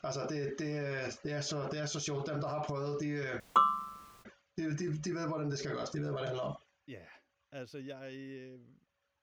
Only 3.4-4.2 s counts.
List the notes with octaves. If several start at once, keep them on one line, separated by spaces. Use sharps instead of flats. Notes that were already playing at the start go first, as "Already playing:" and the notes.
C6 D6 E6